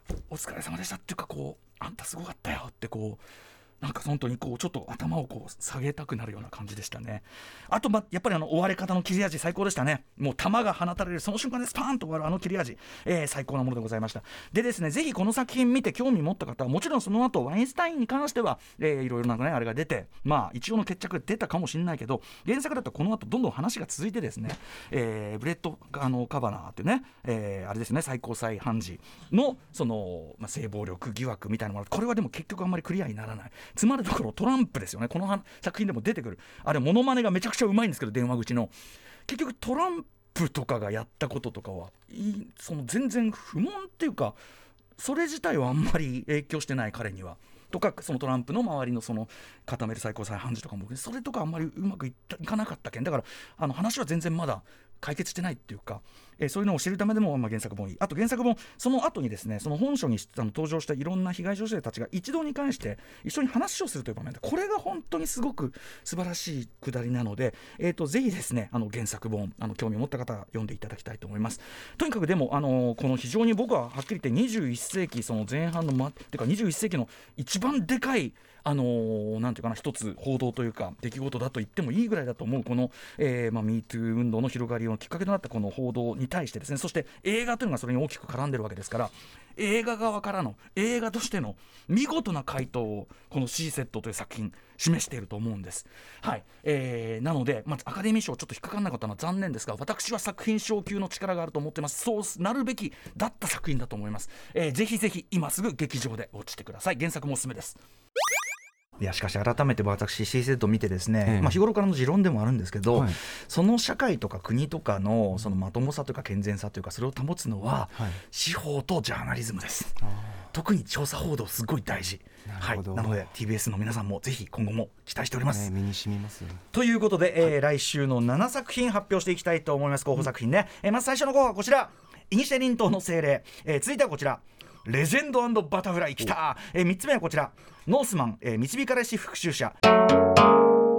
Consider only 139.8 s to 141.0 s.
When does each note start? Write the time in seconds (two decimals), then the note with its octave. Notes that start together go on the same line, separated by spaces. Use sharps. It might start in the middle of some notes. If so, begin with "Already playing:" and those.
139.83 F#3 A3
140.09 F#2
140.37 G#3 A#3